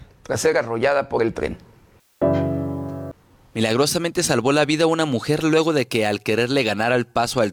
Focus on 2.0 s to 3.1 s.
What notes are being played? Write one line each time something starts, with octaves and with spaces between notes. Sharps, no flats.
F#2 C#3 E3 D5 E5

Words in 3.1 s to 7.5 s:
Milagrosamente salvó la vida una mujer luego de que al quererle ganar al paso al